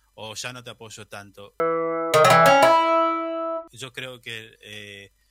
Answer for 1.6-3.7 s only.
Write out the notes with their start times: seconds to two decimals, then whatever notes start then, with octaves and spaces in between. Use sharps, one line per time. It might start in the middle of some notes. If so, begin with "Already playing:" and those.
Already playing: E3
2.14 D#3
2.25 F#3
2.30 E3
2.46 C#4
2.63 E4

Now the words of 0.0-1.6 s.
o ya no te apoyo tanto.